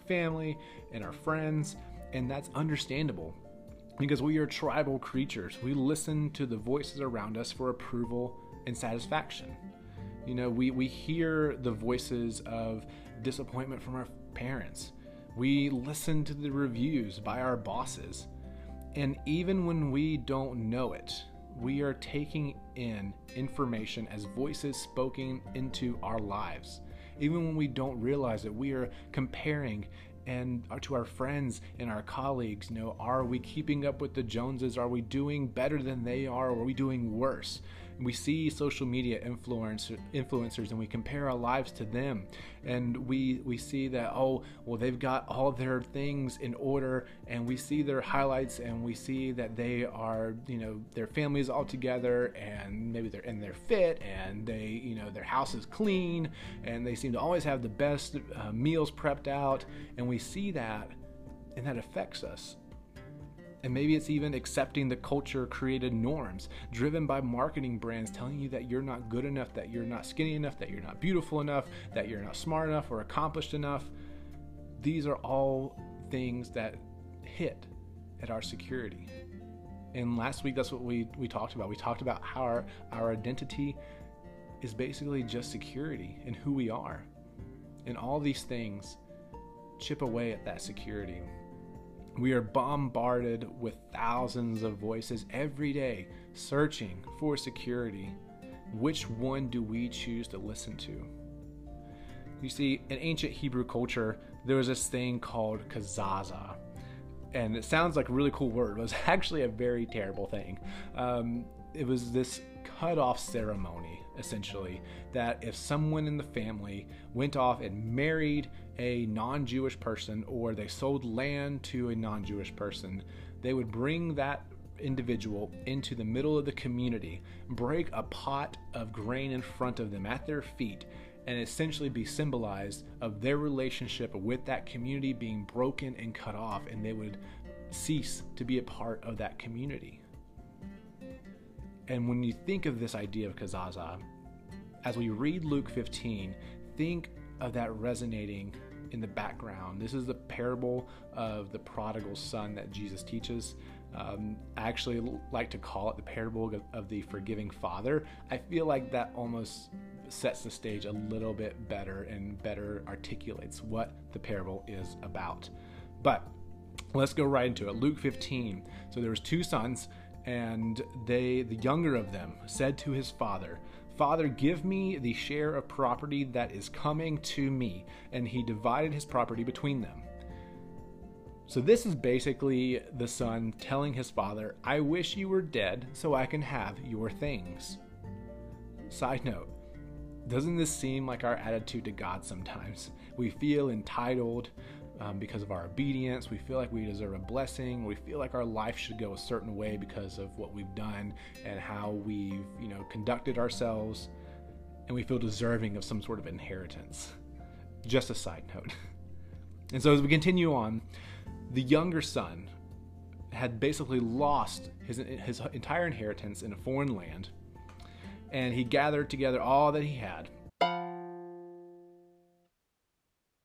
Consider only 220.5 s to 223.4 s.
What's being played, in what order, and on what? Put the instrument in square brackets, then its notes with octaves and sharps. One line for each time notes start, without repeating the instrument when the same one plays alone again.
[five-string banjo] F3 F5 F#5 B5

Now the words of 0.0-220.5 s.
family and our friends, and that's understandable because we are tribal creatures. We listen to the voices around us for approval and satisfaction. You know, we, we hear the voices of disappointment from our parents. We listen to the reviews by our bosses. And even when we don't know it, we are taking in information as voices spoken into our lives. Even when we don't realize it, we are comparing and to our friends and our colleagues, you know, are we keeping up with the Joneses? Are we doing better than they are? Or are we doing worse? we see social media influence, influencers and we compare our lives to them and we we see that oh well they've got all their things in order and we see their highlights and we see that they are you know their families all together and maybe they're and they're fit and they you know their house is clean and they seem to always have the best uh, meals prepped out and we see that and that affects us and maybe it's even accepting the culture created norms driven by marketing brands telling you that you're not good enough, that you're not skinny enough, that you're not beautiful enough, that you're not smart enough or accomplished enough. These are all things that hit at our security. And last week, that's what we, we talked about. We talked about how our, our identity is basically just security and who we are. And all these things chip away at that security. We are bombarded with thousands of voices every day searching for security. Which one do we choose to listen to? You see, in ancient Hebrew culture, there was this thing called kazaza. And it sounds like a really cool word, it was actually a very terrible thing. Um, it was this cut-off ceremony, essentially, that if someone in the family went off and married a non-Jewish person or they sold land to a non-Jewish person, they would bring that individual into the middle of the community, break a pot of grain in front of them at their feet, and essentially be symbolized of their relationship with that community being broken and cut off, and they would cease to be a part of that community. And when you think of this idea of kazaza, as we read Luke 15, think of that resonating in the background. This is the parable of the prodigal son that Jesus teaches. Um, I actually like to call it the parable of the forgiving father. I feel like that almost sets the stage a little bit better and better articulates what the parable is about. But let's go right into it. Luke 15. So there was two sons and they the younger of them said to his father father give me the share of property that is coming to me and he divided his property between them So, this is basically the son telling his father, I wish you were dead so I can have your things. Side note, doesn't this seem like our attitude to God sometimes? We feel entitled um, because of our obedience. We feel like we deserve a blessing. We feel like our life should go a certain way because of what we've done and how we've, you know, conducted ourselves. And we feel deserving of some sort of inheritance. Just a side note. And so as we continue on, the younger son had basically lost his, his entire inheritance in a foreign land, and he gathered together all that he had,